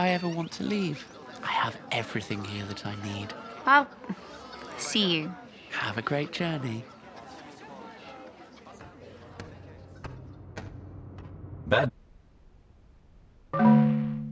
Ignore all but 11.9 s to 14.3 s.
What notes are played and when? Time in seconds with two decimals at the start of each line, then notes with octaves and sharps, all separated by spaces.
13.54 D#3
13.59 A3
13.65 D3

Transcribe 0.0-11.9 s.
I ever want to leave? I have everything here that I need. I'll see you. Have a great journey. Bad